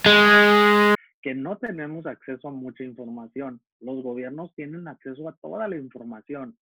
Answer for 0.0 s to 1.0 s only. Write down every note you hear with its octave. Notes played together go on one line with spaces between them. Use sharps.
G#3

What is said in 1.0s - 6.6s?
que no tenemos acceso a mucha información. Los gobiernos tienen acceso a toda la información.